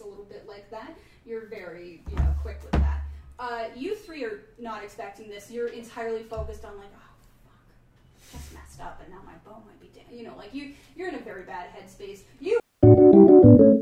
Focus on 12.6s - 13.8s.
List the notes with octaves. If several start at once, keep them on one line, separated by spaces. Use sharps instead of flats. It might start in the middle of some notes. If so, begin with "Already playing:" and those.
A2 D4 F#4
D4 F#4
G3 E4 G4
D4 F#4
A2 B3 D4
A3 C#4